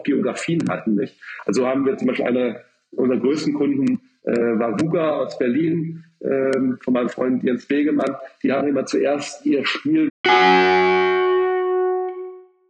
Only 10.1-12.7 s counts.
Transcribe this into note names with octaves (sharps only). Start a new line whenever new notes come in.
F#4 G#5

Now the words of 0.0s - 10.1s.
Geografien hatten. Nicht? Also haben wir zum Beispiel eine unserer größten Kunden äh, war Vuga aus Berlin, ähm, von meinem Freund Jens Begemann. Die haben immer zuerst ihr Spiel